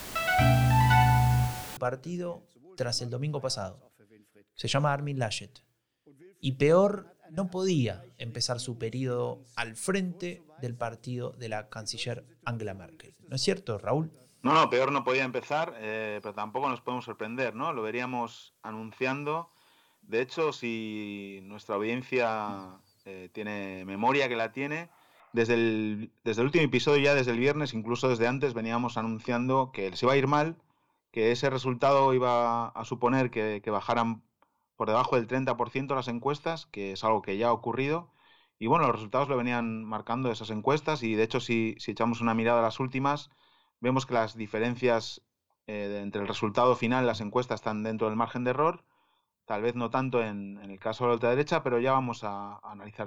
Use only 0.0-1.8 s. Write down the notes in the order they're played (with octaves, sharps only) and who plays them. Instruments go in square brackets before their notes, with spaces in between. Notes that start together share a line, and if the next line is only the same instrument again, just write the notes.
[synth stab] E5
F#5
[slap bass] C#2 B2 A3 C#4 [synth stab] E5 G5
[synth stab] A5
B5
F#5 A5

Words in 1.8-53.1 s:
partido tras el domingo pasado. Se llama Armin Laschet. Y peor no podía empezar su periodo al frente del partido de la canciller Angela Merkel. ¿No es cierto, Raúl? No, no, peor no podía empezar, eh, pero tampoco nos podemos sorprender, ¿no? Lo veríamos anunciando. De hecho, si nuestra audiencia eh, tiene memoria que la tiene, desde el, desde el último episodio, ya desde el viernes, incluso desde antes, veníamos anunciando que se iba a ir mal, que ese resultado iba a suponer que, bajaran por debajo del 30% las encuestas, que es algo que ya ha ocurrido. Y bueno, los resultados lo venían marcando esas encuestas y de hecho si echamos una mirada a las últimas, vemos que las diferencias eh, entre el resultado final las encuestas están dentro del margen de error, tal vez no tanto en, el caso de la ultraderecha, pero ya vamos a, analizar